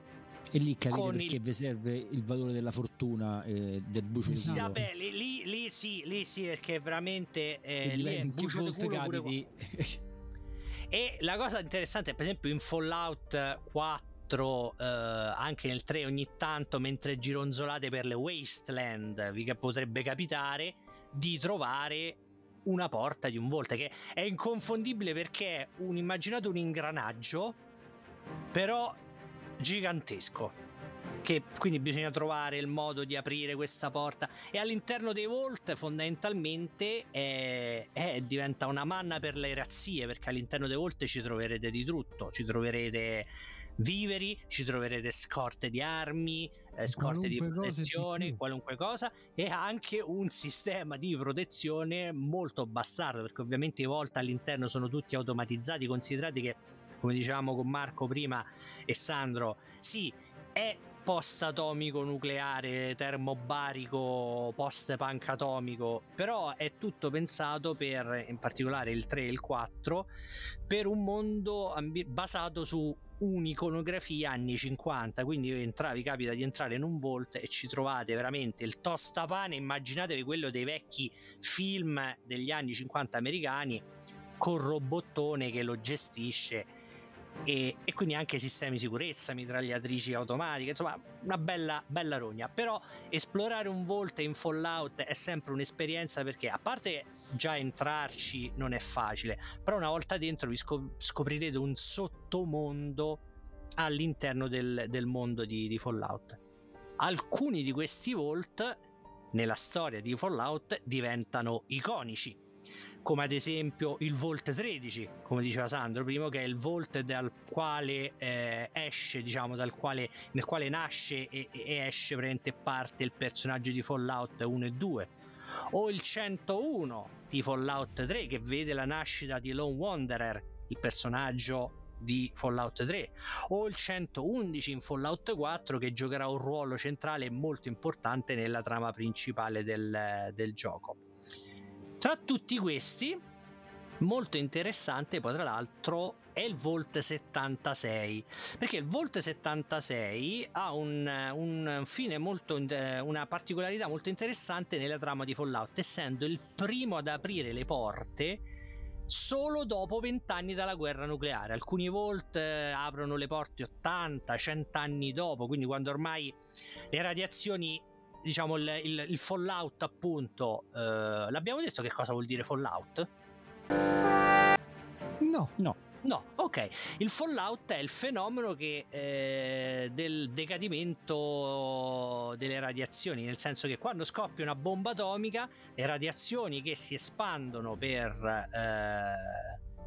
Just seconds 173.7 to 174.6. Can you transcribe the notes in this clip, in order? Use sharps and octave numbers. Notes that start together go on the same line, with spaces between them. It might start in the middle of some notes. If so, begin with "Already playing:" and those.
Already playing: G2 D3 F3
G4